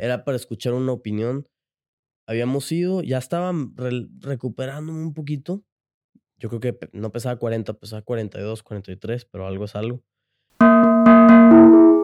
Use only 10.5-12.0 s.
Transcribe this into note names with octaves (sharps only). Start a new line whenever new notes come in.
A#3
A#3
A#3
A#3
E4
G#4